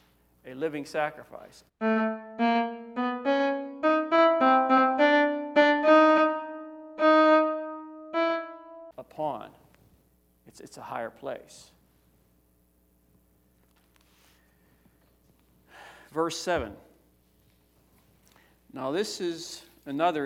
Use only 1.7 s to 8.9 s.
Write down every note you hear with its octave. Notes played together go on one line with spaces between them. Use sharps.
A3
A#3
B3
C#4
D#4
E4
C4
C4
D4
D4
D#4
D#4
E4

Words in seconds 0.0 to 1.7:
a living sacrifice